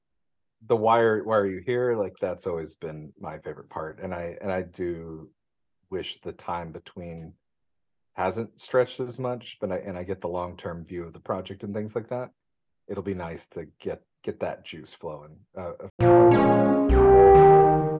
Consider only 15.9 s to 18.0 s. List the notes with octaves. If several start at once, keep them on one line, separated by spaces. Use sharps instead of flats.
A#2 F3
G#3 C#4
B1 G4
D#3